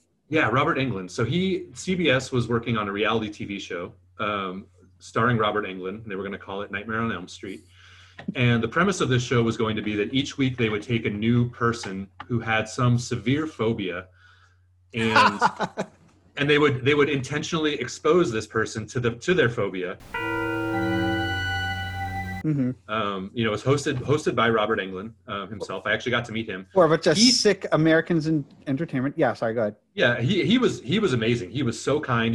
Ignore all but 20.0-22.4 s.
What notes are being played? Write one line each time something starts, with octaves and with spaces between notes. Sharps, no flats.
A2 A#4 B4
F#2 G5 F#6 B6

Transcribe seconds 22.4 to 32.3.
Mhm. Um, you know, it was hosted hosted by Robert Englund um, himself. I actually got to meet him. or but just He- sick americans in entertainment yeah sorry go ahead Yeah, he, he was he was amazing. He was so kind.